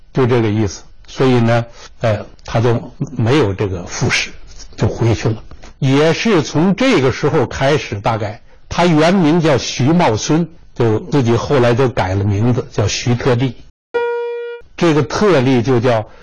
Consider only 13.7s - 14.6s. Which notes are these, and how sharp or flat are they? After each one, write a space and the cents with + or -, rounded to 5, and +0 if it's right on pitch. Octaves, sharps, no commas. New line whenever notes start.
A#4 +30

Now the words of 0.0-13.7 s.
就这个意思。所以呢，呃，他就没有这个复试，就回去了。也是从这个时候开始，大概他原名叫徐茂孙。就自己后来就改了名字，叫徐特立。